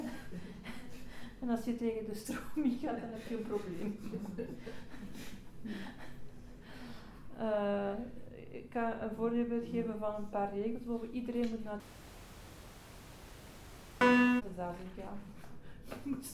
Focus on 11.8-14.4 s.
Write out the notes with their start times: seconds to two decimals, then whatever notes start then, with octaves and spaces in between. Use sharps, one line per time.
14.01 B3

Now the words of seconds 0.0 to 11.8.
en als je tegen de stroom gaat, dan heb je een probleem. Uh, ik ga een voorbeeld geven van een paar regels. Bijvoorbeeld, iedereen moet naar